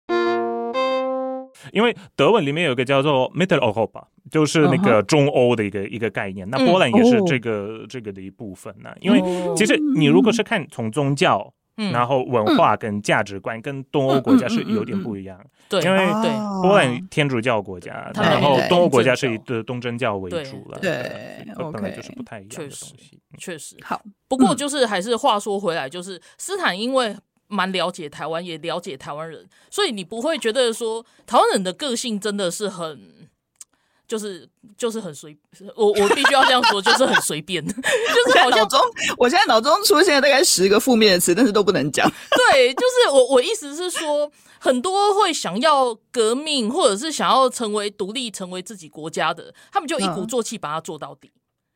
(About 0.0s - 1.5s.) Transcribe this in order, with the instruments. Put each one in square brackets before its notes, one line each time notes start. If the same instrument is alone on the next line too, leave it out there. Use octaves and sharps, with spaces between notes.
[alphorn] A#3 [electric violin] F4
[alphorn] C4 [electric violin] C5